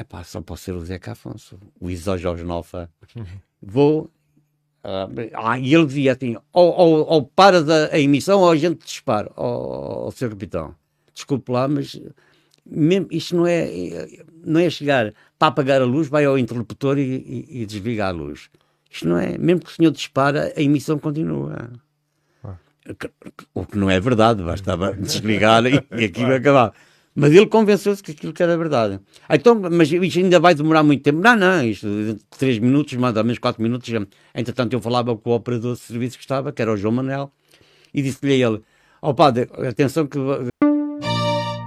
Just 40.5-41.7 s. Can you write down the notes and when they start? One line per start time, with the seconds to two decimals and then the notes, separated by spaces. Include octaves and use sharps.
40.62 D4
41.00 A#1 D5 A#5